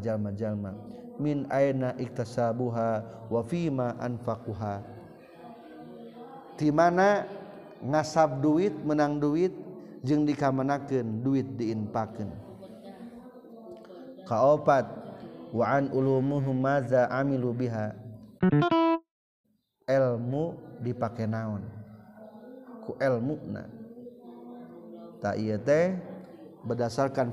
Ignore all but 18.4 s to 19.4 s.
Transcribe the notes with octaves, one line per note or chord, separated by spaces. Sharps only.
F#3
D3
F4
E4